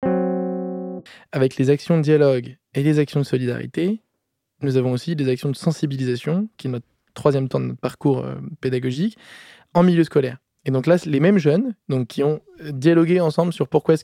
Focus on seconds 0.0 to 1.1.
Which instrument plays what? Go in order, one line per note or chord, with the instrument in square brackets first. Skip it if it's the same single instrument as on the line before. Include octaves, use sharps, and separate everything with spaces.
[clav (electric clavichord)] F#3 C4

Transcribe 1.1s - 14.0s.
avec les actions de dialogue et les actions de solidarité, nous avons aussi des actions de sensibilisation, qui est notre troisième temps de parcours euh, pédagogique, en milieu scolaire. Et donc là, les mêmes jeunes, donc qui ont euh, dialogué ensemble sur pourquoi est-ce